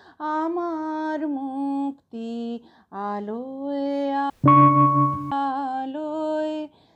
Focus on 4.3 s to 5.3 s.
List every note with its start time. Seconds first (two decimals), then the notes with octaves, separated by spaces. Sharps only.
4.44 C#3 D4 C#6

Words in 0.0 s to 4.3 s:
আমার মুক্তি আলোয়